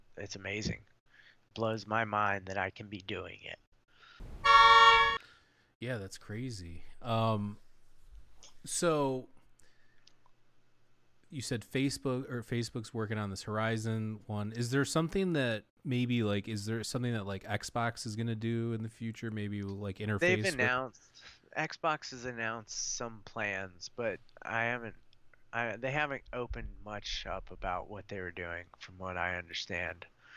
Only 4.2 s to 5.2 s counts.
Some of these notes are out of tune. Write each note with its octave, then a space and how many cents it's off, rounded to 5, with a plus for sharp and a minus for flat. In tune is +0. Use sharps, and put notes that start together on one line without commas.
A#4 -30 C#5 +30 C#6 +0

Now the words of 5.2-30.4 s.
Yeah, that's crazy. Um, so you said Facebook or Facebook's working on this Horizon one. Is there something that maybe like is there something that like Xbox is going to do in the future? Maybe like interface. They've with- announced Xbox has announced some plans, but I haven't. I, they haven't opened much up about what they were doing, from what I understand.